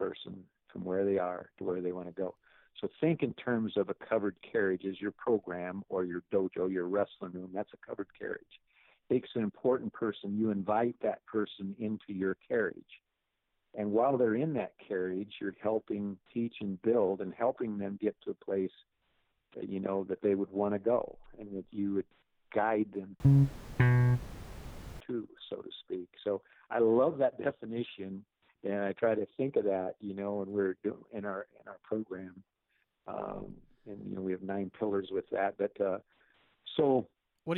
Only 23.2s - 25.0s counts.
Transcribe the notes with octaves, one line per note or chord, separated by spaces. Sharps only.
C#3
B2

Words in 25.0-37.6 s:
to, so to speak. So I love that definition, and I try to think of that, you know, when we're doing in our in our program, um, and you know we have nine pillars with that. But uh, so, what